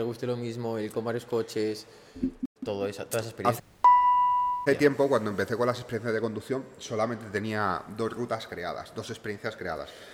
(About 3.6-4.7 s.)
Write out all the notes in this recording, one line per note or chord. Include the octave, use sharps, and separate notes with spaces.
B5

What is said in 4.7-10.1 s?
Hace tiempo, cuando empecé con las experiencias de conducción, solamente tenía dos rutas creadas, dos experiencias creadas.